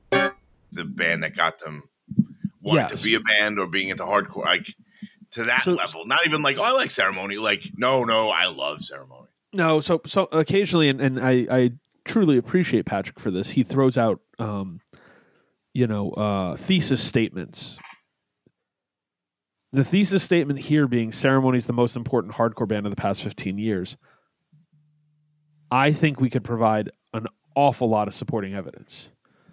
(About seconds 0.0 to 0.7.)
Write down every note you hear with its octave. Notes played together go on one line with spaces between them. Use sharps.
G3 C#4 G4 C#5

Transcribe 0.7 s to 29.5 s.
the band that got them wanting Yes. to be a band or being into hardcore, like to that So- level. Not even like, oh, I like Ceremony. Like, no, no, I love Ceremony. No, so so occasionally, and, and I, I truly appreciate Patrick for this. He throws out, um, you know, uh, thesis statements. The thesis statement here being ceremony is the most important hardcore band of the past fifteen years. I think we could provide an awful lot of supporting evidence.